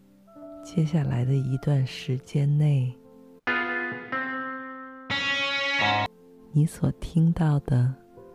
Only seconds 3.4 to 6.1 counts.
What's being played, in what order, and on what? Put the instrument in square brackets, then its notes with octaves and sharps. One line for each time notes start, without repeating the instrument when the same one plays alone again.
[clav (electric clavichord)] B3 F4 G#4
C4
[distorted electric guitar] C#4
[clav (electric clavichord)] G#2 E5 A#5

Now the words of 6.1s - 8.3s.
你所听到的、